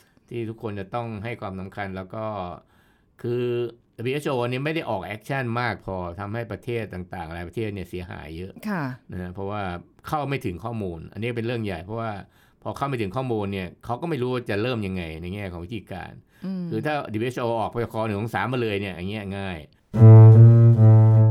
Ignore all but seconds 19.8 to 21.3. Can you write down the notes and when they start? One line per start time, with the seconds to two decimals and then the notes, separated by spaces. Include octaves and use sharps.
19.96 A2
20.36 A#2
20.78 A2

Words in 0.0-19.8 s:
ที่ทุกคนจะต้องให้ความสำคัญแล้วก็คือ WHO นี่ไม่ได้ออก action มากพอทำให้ประเทศต่างๆ หลายประเทศเนี่ยเสียหายเยอะค่ะนะฮะเพราะว่า เข้าไม่ถึงข้อมูล อันนี้เป็นเรื่องใหญ่เพราะว่าพอเข้าไม่ถึงข้อมูลเนี่ยเขาก็ไม่รู้ว่าจะเริ่มยังไงในแง่ของวิธีการ อืมคือถ้า WHO ออกโปรโตคอลหนึ่งของสามมาเลยเนี่ยอย่างเงี้ยง่าย